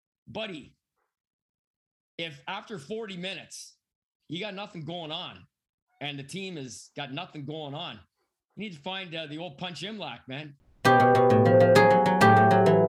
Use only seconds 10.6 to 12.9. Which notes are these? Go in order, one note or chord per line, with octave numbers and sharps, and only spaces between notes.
B2 G4
B2
B2
A2
F3
F3
F#3 G#4
F#3
F#3
A2 G4
A2
F#3
E3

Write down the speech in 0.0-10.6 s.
buddy, if after 40 minutes you got nothing going on and the team has got nothing going on, you need to find uh, the old punch Imlach, man.